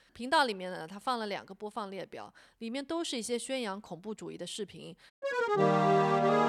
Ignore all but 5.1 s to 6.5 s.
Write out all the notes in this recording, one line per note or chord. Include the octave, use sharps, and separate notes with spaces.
C#5
B4
A#4
G#4
D#3 G3 A#3 G4
G4
G#4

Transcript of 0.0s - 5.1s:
频道里面呢，他放了两个播放列表，里面都是一些宣扬恐怖主义的视频。